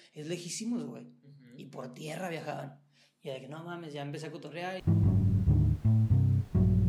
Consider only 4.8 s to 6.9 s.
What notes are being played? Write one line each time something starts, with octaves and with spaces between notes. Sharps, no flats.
G#2 E3
F#1 G#2 F#3 C#4
D2 G#2 D3 D#3
A2
G2 C3
A#1 G2 F#3